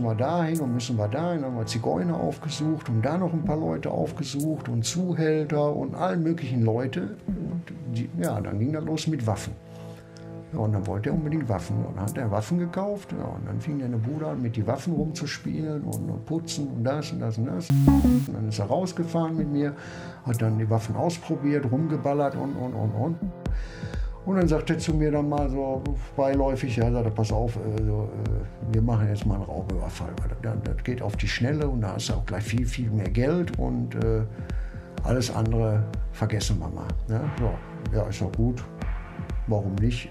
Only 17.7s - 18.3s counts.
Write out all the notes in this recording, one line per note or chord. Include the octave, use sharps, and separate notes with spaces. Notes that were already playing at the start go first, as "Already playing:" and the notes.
Already playing: C#3
C#2 C#4
B3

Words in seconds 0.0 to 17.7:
wir dahin und müssen wir dahin. Dann haben wir Zigeuner aufgesucht und da noch ein paar Leute aufgesucht und Zuhälter und allen möglichen Leute. Und die, ja, dann ging das los mit Waffen. Und dann wollte er unbedingt Waffen. Und dann hat er Waffen gekauft. Ja, und dann fing er eine Bude an, mit die Waffen rumzuspielen und putzen und das und das und das.